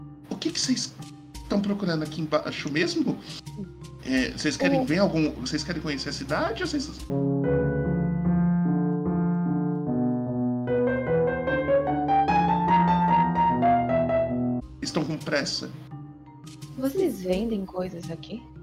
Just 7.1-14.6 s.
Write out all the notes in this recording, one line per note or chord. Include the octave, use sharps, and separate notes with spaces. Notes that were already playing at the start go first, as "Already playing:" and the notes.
Already playing: C#3 F3
D2 B4
F3
F3
D3
F3
D3
B2
B2
B2 B4
C5
E2 B4
C5
D3 C5
C#5
D3 F#5
G5
F3 G#5
A5
F3 A#5
A5
E2 A#5
A#5
B2
F5
E2 E5
E5
B2